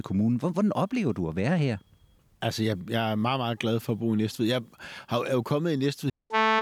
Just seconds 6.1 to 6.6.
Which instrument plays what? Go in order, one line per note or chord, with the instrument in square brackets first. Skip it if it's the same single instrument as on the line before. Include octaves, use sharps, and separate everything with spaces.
[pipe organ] A3